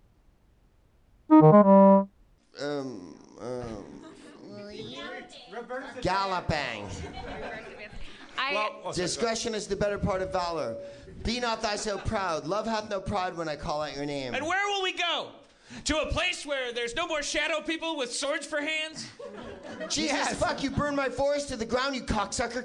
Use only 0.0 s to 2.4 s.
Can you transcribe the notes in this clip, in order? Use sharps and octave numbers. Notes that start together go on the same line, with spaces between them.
D#4
D#3
G#3
G3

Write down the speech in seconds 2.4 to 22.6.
um, um, galloping. I well, Discretion is the better part of valor. Be not thy so proud. Love hath no pride when I call out your name. And where will we go? To a place where there's no more shadow people with swords for hands? Jesus, fuck, you burned my forest to the ground, you cocksucker.